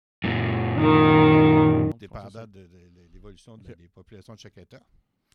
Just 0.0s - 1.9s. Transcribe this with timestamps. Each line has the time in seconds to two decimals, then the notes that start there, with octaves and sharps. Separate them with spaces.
0.24 F#2 A#2
0.78 D#3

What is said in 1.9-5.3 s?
ouais, c'est dépendant de, de- de l'évolution de- des populations de chaque État.